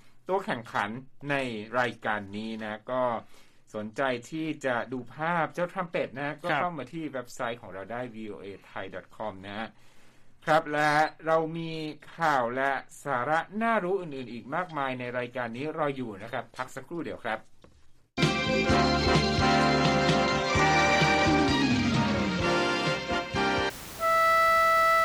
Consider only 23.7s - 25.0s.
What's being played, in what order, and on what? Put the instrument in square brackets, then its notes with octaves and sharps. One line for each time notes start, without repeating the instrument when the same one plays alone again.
[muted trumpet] E5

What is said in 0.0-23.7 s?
ตัวแข่งขันในรายการนี้นะ ก็ สนใจที่จะดูภาพเจ้าทรัมเป็ตนะ ก็เข้ามาที่เว็บไซต์ของเราได้ voa thai com นะฮะ ครับและเรามีข่าวและสาระน่ารู้อื่นๆ อีกมากมายในรายการนี้รออยู่นะครับ พักสักครู่เดียวครับ